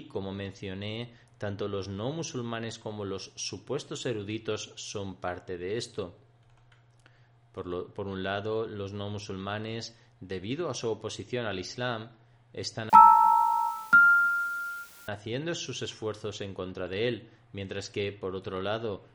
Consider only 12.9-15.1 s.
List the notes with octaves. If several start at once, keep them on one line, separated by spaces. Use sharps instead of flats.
A5 A#5 E6
F6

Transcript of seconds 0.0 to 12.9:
como mencioné, tanto los no musulmanes como los supuestos eruditos son parte de esto. Por, por un lado, los no musulmanes, debido a su oposición al Islam, están